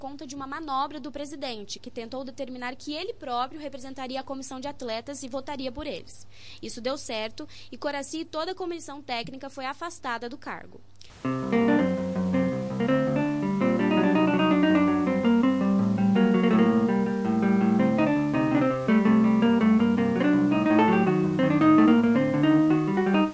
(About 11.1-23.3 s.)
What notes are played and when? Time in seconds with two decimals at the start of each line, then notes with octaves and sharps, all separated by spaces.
11.25 C3
11.43 C2
11.53 A#3
11.61 C2
11.68 D4
11.79 F#2 C4
11.98 F#2
12.16 F#2
12.33 C3 C4
12.52 C2
12.70 C2
12.80 A#3
12.88 D2 C4
13.07 D2
13.16 D4
13.25 D2
13.43 G3
13.61 A#2 C4
13.79 G3 D4
13.91 D#4
13.97 F#3
14.03 D4
14.15 C2 D#4
14.27 D4
14.34 F#3
14.39 D#4
14.51 F#2 D4
14.63 D#4
14.70 F#2
14.75 D4
14.88 F#3
15.06 G2 C4
15.24 G2 A#3
15.43 G2 C4
15.61 G3
15.79 A2
15.98 G3
16.15 F#3 A#3
16.34 F#3
16.43 A#3
16.51 A2 A3
16.59 A#3
16.70 C2
16.89 G3
17.06 G3
17.25 A2
17.42 G3
17.61 A2
17.79 D2 C4
17.98 D2 D#4
18.07 D4
18.16 D2
18.33 C3 D#4
18.51 C3 D4
18.61 C4
18.70 C3
18.88 G3 A3
19.05 C3 A3
19.24 G3
19.42 G2 A#3
19.61 G2 A3
19.79 G2 A#3
19.97 C3 A#3
20.16 F#3 C4
20.24 D4
20.33 C2
20.51 A2 D#4
20.66 A2 D#4
20.79 A4
20.88 F#3 G4
21.06 D#3 F#4
21.24 F#2
21.39 D#3 C4
21.50 D4
21.60 A2 D#4
21.78 A2 A3
21.88 A#3
21.98 A2
22.04 A#3
22.15 D3 C4
22.34 D3
22.43 D#4
22.52 D#2
22.70 D#3 F#4
22.88 G3
22.97 F#4
23.06 G3
23.14 D#4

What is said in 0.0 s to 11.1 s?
conta de uma manobra do presidente, que tentou determinar que ele próprio representaria a comissão de atletas e votaria por eles. Isso deu certo e Coraci e toda a comissão técnica foi afastada do cargo.